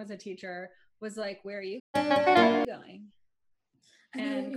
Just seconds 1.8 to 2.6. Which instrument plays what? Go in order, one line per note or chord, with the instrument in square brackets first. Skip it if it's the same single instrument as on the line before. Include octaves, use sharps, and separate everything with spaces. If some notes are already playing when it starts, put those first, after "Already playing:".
[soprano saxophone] C#4 [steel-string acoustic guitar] D4
[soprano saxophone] C#4
[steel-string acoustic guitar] D4
[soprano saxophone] F#4
[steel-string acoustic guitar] A#3 [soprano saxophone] F4
[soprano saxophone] E4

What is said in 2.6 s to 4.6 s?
going? And